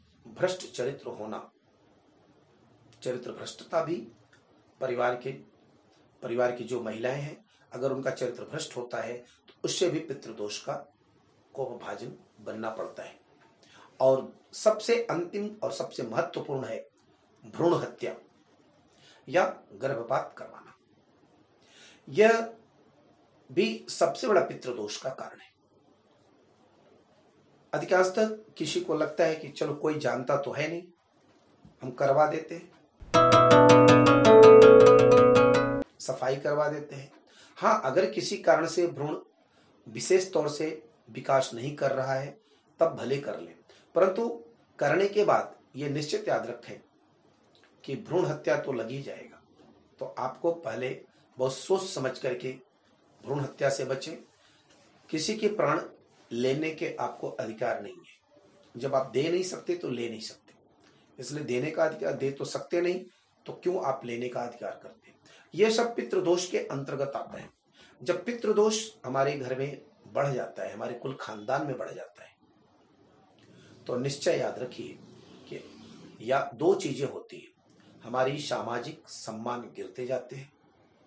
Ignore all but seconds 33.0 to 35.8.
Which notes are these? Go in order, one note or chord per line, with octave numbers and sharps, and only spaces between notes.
B2 E4
B2 E4
B2 D4
B2 B3
B2 B3
B2 C#4
B2 A3
B2 B3
B2 C#4
B2
B3
B2
B3
B2
B2 C#4
B2 B4